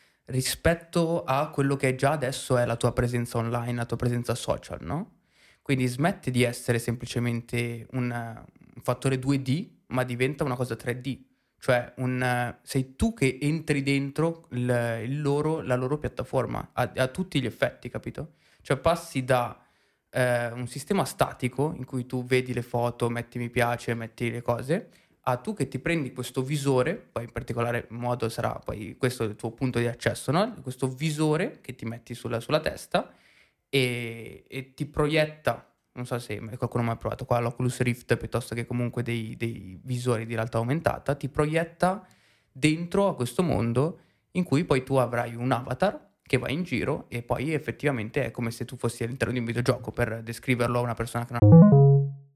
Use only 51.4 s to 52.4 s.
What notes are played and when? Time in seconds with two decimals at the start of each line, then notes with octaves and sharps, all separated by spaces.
51.42 G#2
51.52 E3
51.62 G#3
51.72 C#3